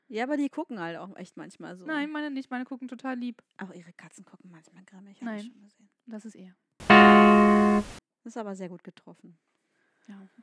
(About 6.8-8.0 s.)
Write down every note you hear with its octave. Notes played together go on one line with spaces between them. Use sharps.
G#3 F4 F#4